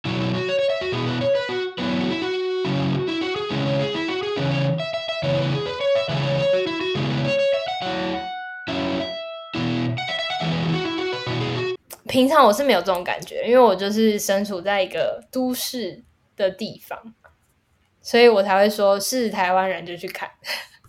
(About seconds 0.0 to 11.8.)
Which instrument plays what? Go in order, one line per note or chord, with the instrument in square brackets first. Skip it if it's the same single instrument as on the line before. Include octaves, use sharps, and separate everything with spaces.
[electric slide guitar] B2 F#3 E4 F#4
E4
F#4
C#5
C#5
E5
F#4
B2 B3 E4 G#4
B4
C#5
B4
F#4
F#3 B3 E4 B4
F#4
E4
F#4
C#3 F#3 C#4 E4
E4
F#4
G#4
C#3 G#3 C#4 E4 B4
C#5
G#4
E4
F#4
G#4
C#3 E3 C#4 E4 B4
C#5
E5
E5
E5
C#3 E3 B3 E4 C#5
B4
G#4
B4
C#5
E5
C#3 E3 G#3 E4 B4
C#5
C#5
F#4
E4
F#4
C#3 G#3 B3 E4 G#4
B4
C#5
C#5
E5
F#5
F#3 E4 F#5
F#3 C#4 E4 E5
B2 B3 E4
F#5
E5
E5
F#5
E3 G#3 B3 E4 E5
B4
F#4
E4
F#4
E4
F#4
B4
B2 B3 E4 F#4
G#4
F#4